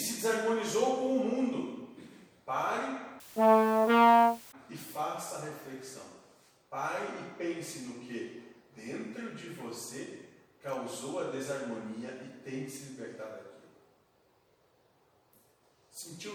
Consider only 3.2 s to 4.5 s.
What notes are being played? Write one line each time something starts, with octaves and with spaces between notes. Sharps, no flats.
A3
A#3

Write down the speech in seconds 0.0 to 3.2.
se desarmonizou com o mundo, pare